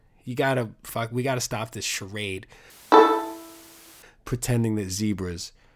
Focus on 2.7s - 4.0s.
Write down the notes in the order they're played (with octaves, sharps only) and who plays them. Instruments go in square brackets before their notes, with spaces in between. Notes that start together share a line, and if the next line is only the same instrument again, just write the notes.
[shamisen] E4 A4